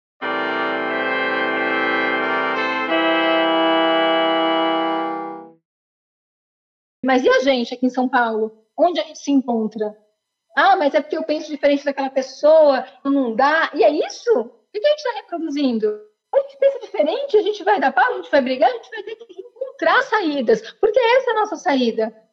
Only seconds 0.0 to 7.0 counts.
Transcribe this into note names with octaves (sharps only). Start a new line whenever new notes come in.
A2 E3 G3 C4 A#4 D5
C5 E5
C5 E5
A#4 D5
A4 C5
E3 G3 A#3 E4 C5 E5